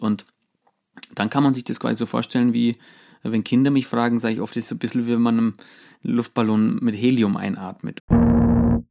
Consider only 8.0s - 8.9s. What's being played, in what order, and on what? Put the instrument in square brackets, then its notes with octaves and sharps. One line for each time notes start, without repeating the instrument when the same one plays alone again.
[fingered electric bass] E1 A#1 E2 A#3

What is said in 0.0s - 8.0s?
Und dann kann man sich das quasi so vorstellen, wie wenn Kinder mich fragen, sage ich oft, das ist so ein bisschen wie wenn man einen Luftballon mit Helium einatmet.